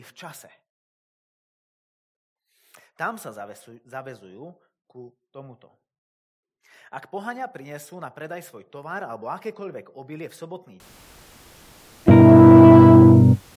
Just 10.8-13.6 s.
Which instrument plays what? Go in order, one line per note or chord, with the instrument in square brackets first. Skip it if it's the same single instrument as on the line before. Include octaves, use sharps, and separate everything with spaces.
[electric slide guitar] G2 B2 A#4 [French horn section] E4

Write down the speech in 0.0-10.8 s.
v čase. Tam sa zavezujú ku tomuto. Ak pohania prinesú na predaj svoj tovar alebo akékoľvek obilie v sobotný